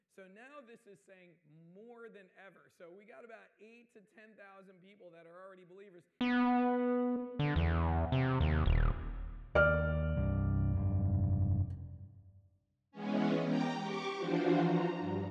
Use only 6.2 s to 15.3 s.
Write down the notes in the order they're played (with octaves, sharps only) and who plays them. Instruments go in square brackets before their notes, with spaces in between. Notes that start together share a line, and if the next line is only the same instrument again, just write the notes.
[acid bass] B3
D3
E2
C3
D#2
D#1
[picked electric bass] D#2 [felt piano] D5 F6
[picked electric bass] C2 G2
F1 G2
[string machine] E3 G#3 B3 C#4
G5 A#5 D6
G4 C#6 D6
E3 F3 D4 F4 F#4 C5
A#5
G2